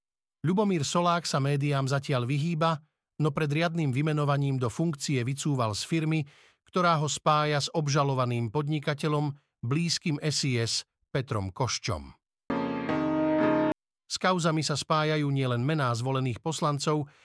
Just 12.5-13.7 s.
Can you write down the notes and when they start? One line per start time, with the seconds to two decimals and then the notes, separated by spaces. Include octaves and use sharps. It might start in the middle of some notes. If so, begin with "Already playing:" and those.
Already playing: F2 C#3 F3 A#3 C#4
12.88 F2 C3 D#3 D#4
13.38 D#2 C#3 F3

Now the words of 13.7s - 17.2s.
S kauzami sa spájajú nielen mená zvolených poslancov,